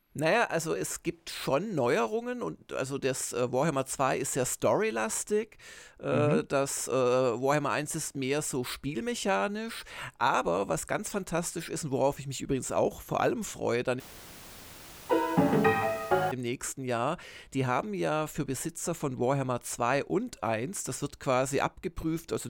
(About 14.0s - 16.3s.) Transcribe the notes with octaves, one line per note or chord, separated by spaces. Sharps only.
E4 A#4 B4 A#5 B5
F2 C#3 A3 C#4 D4
E2 C#3 G#3 A3
A2 A4 G5 D#6 A#6 D#7
E5
G#1 F#4 C#5 F#5 G#5 F6